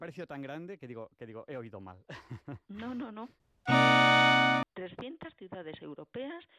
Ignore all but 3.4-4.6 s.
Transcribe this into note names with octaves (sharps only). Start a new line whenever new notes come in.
C3 A#3 C4 D#4 D5 F#5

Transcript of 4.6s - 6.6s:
300 ciudades europeas.